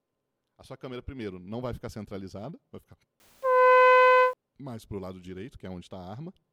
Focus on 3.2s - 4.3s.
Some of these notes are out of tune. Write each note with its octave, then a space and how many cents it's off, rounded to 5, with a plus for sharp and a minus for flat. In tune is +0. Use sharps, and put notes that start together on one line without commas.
B4 +45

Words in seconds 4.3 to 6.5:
mais pro lado direito, que é onde está a arma.